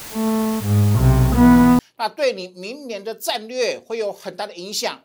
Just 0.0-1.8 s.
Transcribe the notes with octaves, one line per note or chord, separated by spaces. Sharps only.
A3
G#2
B1 C3
E3 B3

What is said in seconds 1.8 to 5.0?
那对你明年的战略会有很大的影响。